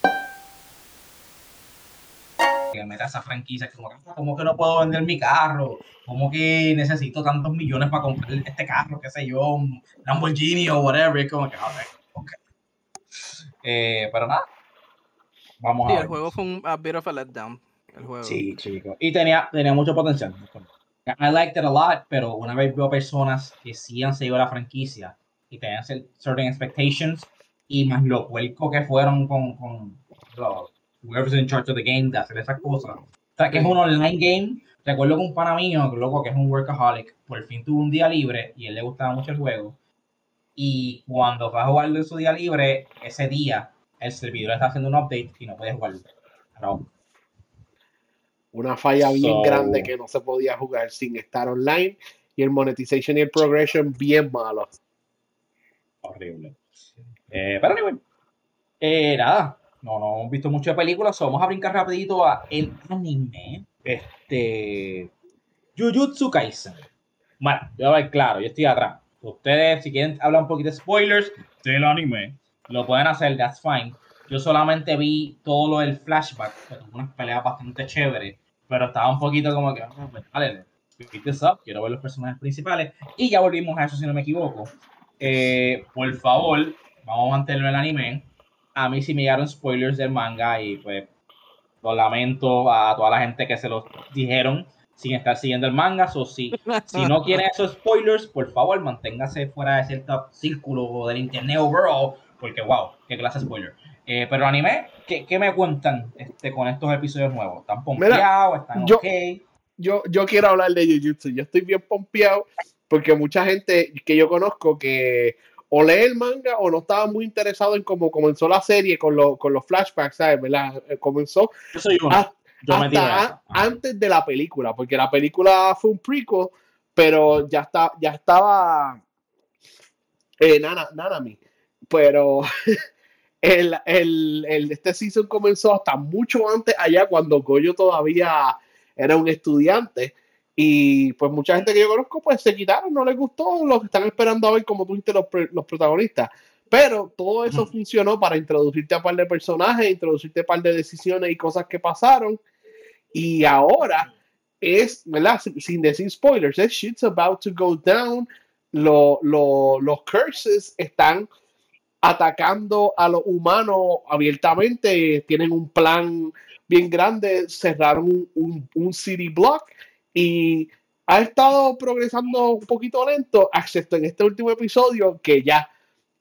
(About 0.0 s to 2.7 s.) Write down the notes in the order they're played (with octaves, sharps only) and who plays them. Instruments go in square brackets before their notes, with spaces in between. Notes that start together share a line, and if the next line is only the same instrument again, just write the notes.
[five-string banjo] G5
[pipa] C#4 F5 A#5